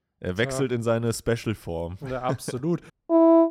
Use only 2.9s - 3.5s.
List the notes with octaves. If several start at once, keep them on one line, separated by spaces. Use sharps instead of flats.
E4